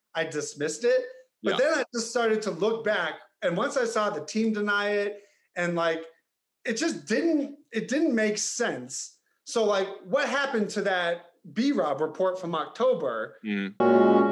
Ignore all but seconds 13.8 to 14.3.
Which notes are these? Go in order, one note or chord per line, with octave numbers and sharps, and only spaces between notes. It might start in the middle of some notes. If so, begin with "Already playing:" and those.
Already playing: A#2 G#3 C#4 F#4